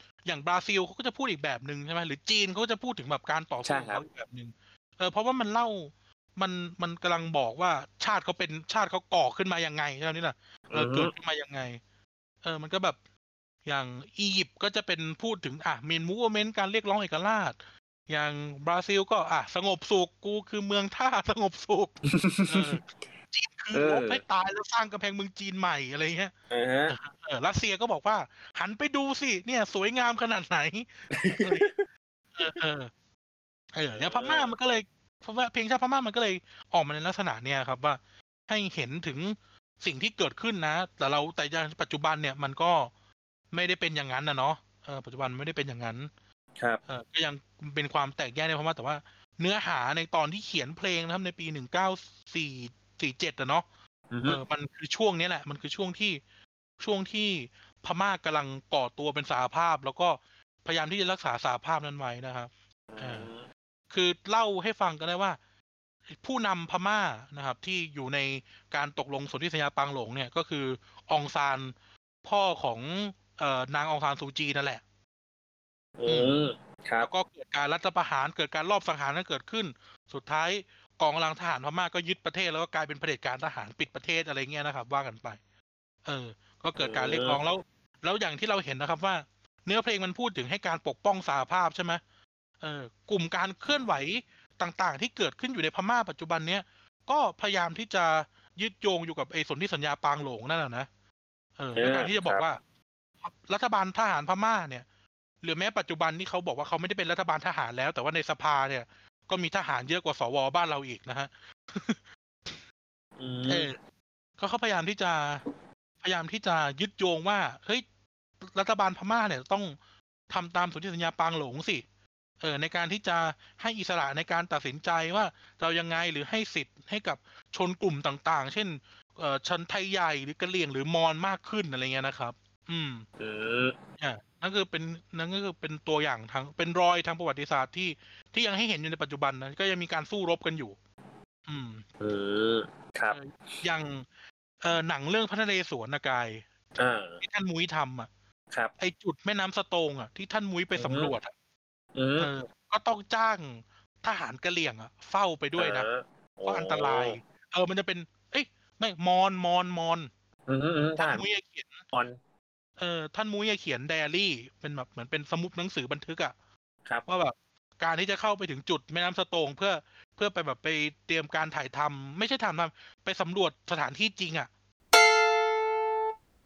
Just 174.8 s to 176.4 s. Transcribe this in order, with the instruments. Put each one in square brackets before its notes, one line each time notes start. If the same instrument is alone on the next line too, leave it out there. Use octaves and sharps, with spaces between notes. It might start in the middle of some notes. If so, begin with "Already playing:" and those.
[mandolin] A4 F5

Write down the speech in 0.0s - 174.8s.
อย่างบราซิลเขาก็จะพูดอีกแบบหนึ่งใช่ไหมหรือจีนเขาก็จะพูดถึงแบบการต่อสู้ของเขาอีกแบบหนึ่งเออเพราะว่ามันเล่ามันมันกำลังบอกว่าชาติเขาเป็นชาติเขาก่อขึ้นมายังไงใช่ไหมนี่แหละเออเกิดขึ้นมายังไงเออ มันก็แบบอย่างอียิปต์ก็จะเป็นพูดถึงอะเมนมูวเมนต์การเรียกร้องเอกราชอย่างบราซิลก็อะสงบสุขกูคือเมืองท่าสงบสุขจีนคือลบให้ตายแล้วสร้างกำแพงเมืองจีนใหม่อะไรเงี้ยเออรัสเซียก็บอกว่าหันไปดูสิเนี่ย สวยงามขนาดไหนเออเออเออเนี่ยพม่ามันก็เลยเพราะว่าเพลงชาติพม่ามันก็เลยออกมาในลักษณะเนี้ยครับว่าให้เห็นถึงสิ่งที่เกิดขึ้นนะ แต่เราแต่ปัจจุบันเนี่ยมันก็ไม่ได้เป็นอย่างนั้นนะเนาะเออปัจจุบันไม่ได้เป็นอย่างนั้นครับเออก็ยังเป็นความแตกแยกในพม่าแต่ว่าเนื้อหาในตอนที่เขียนเพลงนะครับในปีหนึ่งเก้าสี่สี่เจ็ดอะเนาะเออมันคือช่วงนี้แหละ มันคือช่วงที่ช่วงที่พม่ากำลังก่อตัวเป็นสาภาพ แล้วก็พยายามที่จะรักษาสาภาพนั้นไว้นะครับอคือเล่าให้ฟังกันได้ว่าผู้นำพม่านะครับ ที่อยู่ในการตกลงสนธิสัญญาปางหลงเนี่ยก็คือองซานพ่อของเอ่อนางองซานซูจีนั่นแหละอืมครับแล้วก็เกิดการรัฐประหารเกิดการรอบสังหารนั้นเกิดขึ้นสุดท้ายกองกำลังทหารพม่าก็ยึดประเทศแล้วก็กลายเป็นเผด็จการทหารปิดประเทศอะไรเงี้ยนะครับ ว่ากันไปเออก็เกิดการเรียกร้องแล้วแล้วอย่างที่เราเห็นนะครับว่าเนื้อเพลงมันพูดถึงให้การปกป้องสาภาพใช่ไหมเออกลุ่มการเคลื่อนไหวต่างๆ ที่เกิดขึ้นอยู่ในพม่าปัจจุบันเนี้ยก็พยายามที่จะยึดโยงอยู่กับไอ้สนธิสัญญาปางหลงนั่นแหละนะเออในการที่จะบอกว่ารัฐบาลทหารพม่าเนี่ยหรือแม้ปัจจุบันที่เขาบอกว่าเขาไม่ได้เป็นรัฐบาลทหารแล้ว แต่ว่าในสภาเนี่ยก็มีทหารเยอะกว่าสวบ้านเราอีกนะฮะเออก็เขาพยายามที่จะพยายามที่จะยึดโยงว่าเฮ้ยรัฐบาลพม่าเนี่ยต้องทำตามสนธิสัญญาปางหลงสิเออในการที่จะให้อิสระในการตัดสินใจว่าเรายังไงหรือให้สิทธิ์ให้กับชนกลุ่มต่างๆ เช่นเอ่อชนไทยใหญ่หรือกะเหรี่ยงหรือมอญมากขึ้นอะไรเงี้ยนะครับอืม เอออ่านั่นคือเป็นนั่นก็คือเป็นตัวอย่างทางเป็นรอยทางประวัติศาสตร์ที่ที่ยังให้เห็นอยู่ในปัจจุบันนะก็ยังมีการสู้รบกันอยู่อืมเออครับอย่างเอ่อหนังเรื่องพระนเรศวรนะกายที่ท่านมุ้ยทำอะครับ ไอจุดแม่น้ำสตงอะที่ท่านมุ้ยไปสำรวจอะเออก็ต้องจ้างทหารกะเหลี่ยงอะเฝ้าไปด้วยนะเพราะอันตรายเออมันจะเป็นเอ้ยไม่มอนมอนมอนท่านมุ้ยเขียนมอนเออท่านมุ้ยเขียนไดอารี่ เป็นแบบเหมือนเป็นสมุดหนังสือบันทึกอะครับว่าแบบการที่จะเข้าไปถึงจุดแม่น้ำสตงเพื่อเพื่อไปแบบไปเตรียมการถ่ายทำไม่ใช่ทำทำไปสำรวจสถานที่จริงอะ